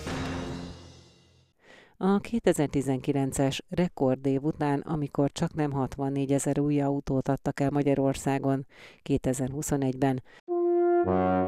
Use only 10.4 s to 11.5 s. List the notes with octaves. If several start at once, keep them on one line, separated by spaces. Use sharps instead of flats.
F4
F#2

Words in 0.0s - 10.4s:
A 2019-es rekordév után, amikor csak nem 64 ezer új autót adtak el Magyarországon, 2021-ben